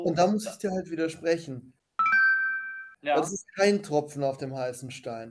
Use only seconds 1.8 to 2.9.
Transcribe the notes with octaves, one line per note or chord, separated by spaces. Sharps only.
E6
D7
G6